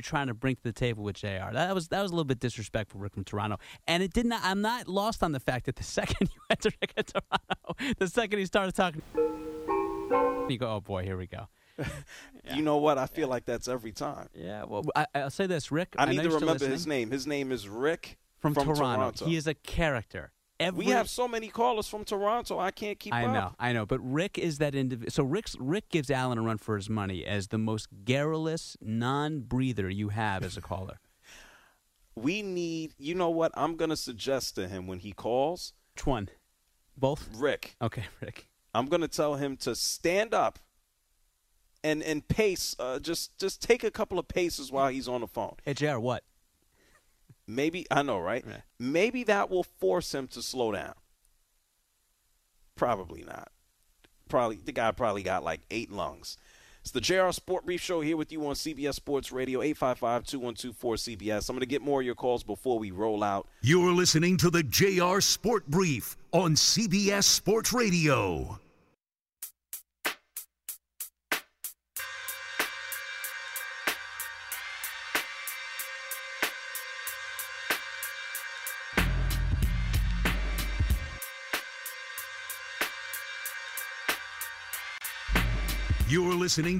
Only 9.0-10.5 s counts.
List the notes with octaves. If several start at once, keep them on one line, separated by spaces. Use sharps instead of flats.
D#4 A#4
E4 G4 G#5 A#5
C#4 B4 C#5 G5 A5 C6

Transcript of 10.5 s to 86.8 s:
you go, "Oh boy, here we go." Yeah. You know what? I feel yeah. like that's every time. Yeah. Well, I, will say this, Rick. I, I need to remember listening. his name. His name is Rick from, from Toronto. Toronto. He is a character. Every, we have so many callers from Toronto. I can't keep I up. know, I know. But Rick is that individual. So Rick's, Rick gives Allen a run for his money as the most garrulous non-breather you have as a caller. we need. You know what? I'm going to suggest to him when he calls. Which one? Both. Rick. Okay, Rick. I'm going to tell him to stand up and and pace. Uh, just just take a couple of paces while he's on the phone. Hey, Jr. What? Maybe I know, right? right? Maybe that will force him to slow down. Probably not. Probably the guy probably got like eight lungs. It's the JR Sport Brief Show here with you on CBS Sports Radio, 855-2124-CBS. I'm going to get more of your calls before we roll out. You're listening to the JR Sport Brief on CBS Sports Radio. Listening